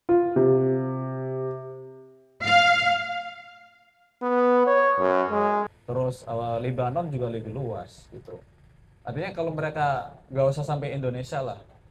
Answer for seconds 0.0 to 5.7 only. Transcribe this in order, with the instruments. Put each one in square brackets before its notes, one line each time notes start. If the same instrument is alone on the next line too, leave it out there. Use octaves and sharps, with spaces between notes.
[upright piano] F4
C3
[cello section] F5
[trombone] B3
C#5
F#2
G#3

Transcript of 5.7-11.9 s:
terus uh, Lebanon juga lebih luas gitu artinya kalau mereka nggak usah sampai Indonesia lah